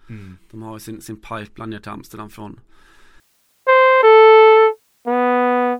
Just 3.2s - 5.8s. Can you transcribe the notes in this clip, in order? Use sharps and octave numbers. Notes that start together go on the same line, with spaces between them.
C5
A4
B3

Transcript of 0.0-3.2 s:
Mm. De har ju sin, sin pipeline ner till Amsterdam från